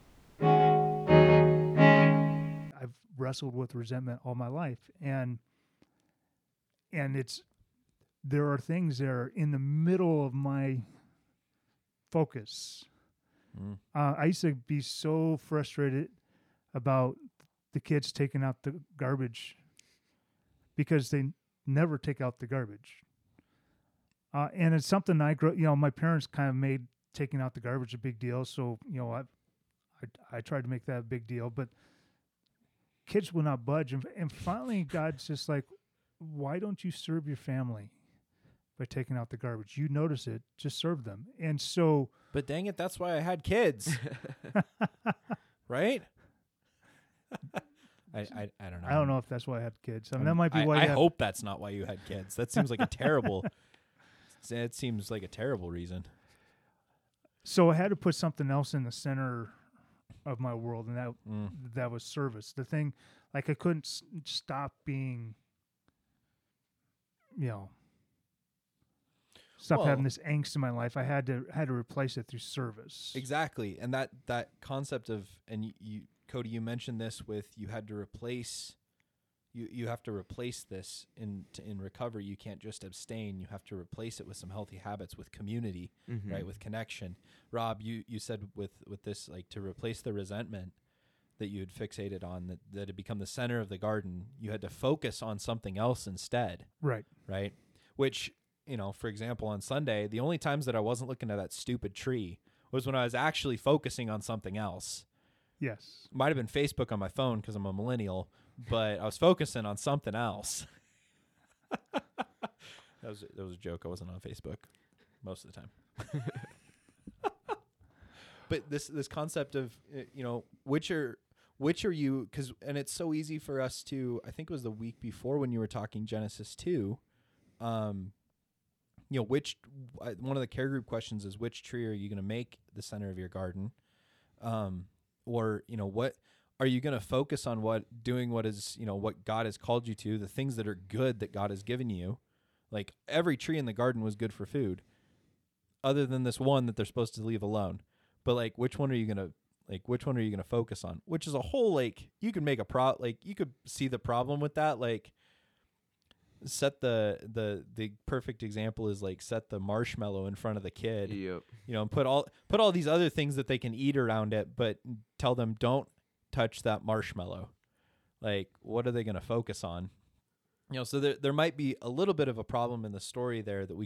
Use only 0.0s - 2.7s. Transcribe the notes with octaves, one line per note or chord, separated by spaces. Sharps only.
D#3 G#3 C#4 F#4
D#2 D#3 F#3 D#4 G#4
D#3 G#3 C#4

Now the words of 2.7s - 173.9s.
I've wrestled with resentment all my life, and and it's there are things that are in the middle of my focus. Uh, I used to be so frustrated about the kids taking out the garbage because they never take out the garbage. Uh, and it's something I grew, you know, my parents kind of made taking out the garbage a big deal. So, you know, I, I, I tried to make that a big deal, but kids will not budge. And, and finally, God's just like, why don't you serve your family by taking out the garbage? You notice it, just serve them. And so, but dang it that's why i had kids right I, I i don't know I don't know if that's why I had kids. I mean, that might be why I you have, hope that's not why you had kids that seems like a terrible it seems like a terrible reason so I had to put something else in the center of my world, and that Mm. that was service. The thing, like I couldn't s- stop being, you know, stop Well- having this angst in my life. I had to had to replace it through service. Exactly, and that that concept of and you, you Cody, you mentioned this with you had to replace you you have to replace this in to, in recovery. You can't just abstain. You have to replace it with some healthy habits, with community, mm-hmm. right, with connection. Rob, you you said with with this like to replace the resentment that you had fixated on that that had become the center of the garden. You had to focus on something else instead Right. right? Which, you know, for example, on Sunday, the only times that I wasn't looking at that stupid tree was when I was actually focusing on something else. Yes. Might have been Facebook on my phone because I'm a millennial, but I was focusing on something else. that was that was a joke. I wasn't on Facebook most of the time. but this this concept of uh, you know which are which are you cuz and it's so easy for us to I think it was the week before when you were talking Genesis 2 um you know which one of the care group questions is which tree are you going to make the center of your garden um or you know what are you going to focus on what doing what is you know what God has called you to the things that are good that God has given you? Like every tree in the garden was good for food other than this one that they're supposed to leave alone. But like which one are you going to like which one are you going to focus on? Which is a whole like you could make a pro like you could see the problem with that like set the the the perfect example is like set the marshmallow in front of the kid Yep. you know and put all put all these other things that they can eat around it but tell them don't touch that marshmallow. Like what are they going to focus on? You know so there there might be a little bit of a problem in the story there that we